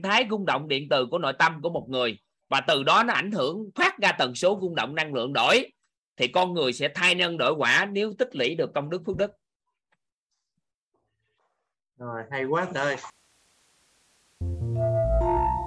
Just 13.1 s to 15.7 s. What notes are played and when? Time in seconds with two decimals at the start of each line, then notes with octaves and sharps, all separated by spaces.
14.41 F2
14.61 A#2
14.75 E5
15.04 A1
15.21 F4 F5 A5 A#5
15.37 C2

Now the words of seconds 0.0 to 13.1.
thái rung động điện từ của nội tâm của một người. Và từ đó nó ảnh hưởng phát ra tần số rung động năng lượng đổi, thì con người sẽ thay nhân đổi quả nếu tích lũy được công đức phước đức. Rồi, hay quá trời.